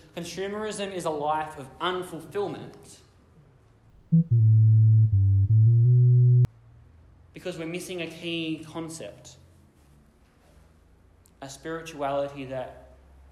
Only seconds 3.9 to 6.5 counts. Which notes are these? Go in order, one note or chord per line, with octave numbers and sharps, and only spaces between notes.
E3
A#2
A2
G2
A2
A#2
B2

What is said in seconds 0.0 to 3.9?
consumerism is a life of unfulfillment